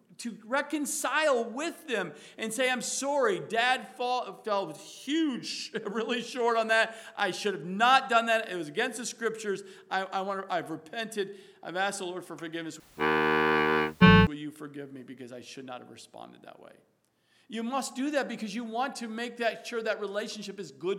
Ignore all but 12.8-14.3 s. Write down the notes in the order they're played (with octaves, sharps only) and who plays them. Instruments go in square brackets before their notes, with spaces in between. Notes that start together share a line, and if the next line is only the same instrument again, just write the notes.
[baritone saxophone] D#2
[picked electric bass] G#1 E3 F#3 [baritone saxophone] A3